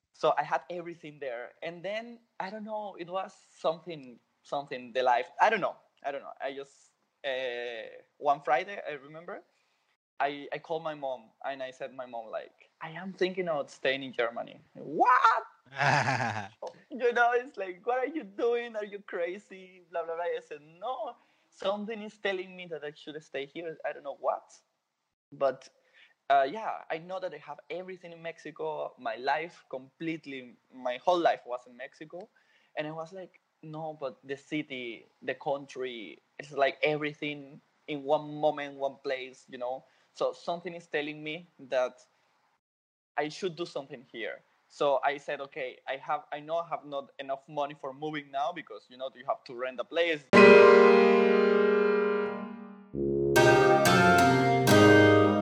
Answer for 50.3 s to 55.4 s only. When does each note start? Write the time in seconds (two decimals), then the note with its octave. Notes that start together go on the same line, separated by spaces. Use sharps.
50.33 G3 G#3 A#3 C6 B6 D#7
52.94 C#2
53.36 F3 D#4 G4
53.85 F#2 F3 A4
54.18 C3 A#3
54.67 G#2 G3 A#3 D#4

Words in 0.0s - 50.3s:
So I had everything there, and then I don't know, it was something, something the life. I don't know, I don't know. I just uh, one Friday, I remember, I I called my mom and I said, my mom like, I am thinking of staying in Germany. What? You know, it's like, what are you doing? Are you crazy? Blah blah blah. I said, no, something is telling me that I should stay here. I don't know what, but uh, yeah, I know that I have everything in Mexico. My life completely, my whole life was in Mexico, and I was like, no, but the city, the country, it's like everything in one moment, one place, you know. So something is telling me that I should do something here. So I said, okay, I have, I know I have not enough money for moving now because you know you have to rent a place.